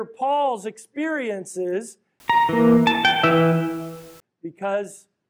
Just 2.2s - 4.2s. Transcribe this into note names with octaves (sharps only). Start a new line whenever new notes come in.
A#5
E3 A#3
A5
G5
E3 E5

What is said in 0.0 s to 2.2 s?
Paul's experiences,